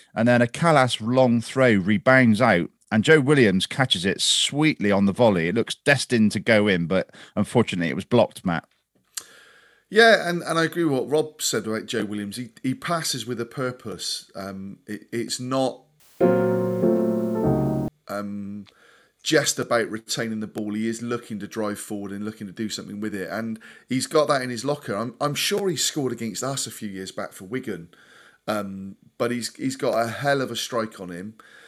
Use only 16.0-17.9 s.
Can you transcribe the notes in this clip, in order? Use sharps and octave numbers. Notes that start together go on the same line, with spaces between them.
A#2 F#3 C4 F4
A#2 F#3 A3 C4
A4
C#2 C3 F#3 A3 D#4 F#4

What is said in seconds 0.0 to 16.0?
and then a Kalas long throw rebounds out. And Joe Williams catches it sweetly on the volley. It looks destined to go in, but unfortunately, it was blocked. Matt. Yeah, and, and I agree with what Rob said about Joe Williams. He he passes with a purpose. Um, it, it's not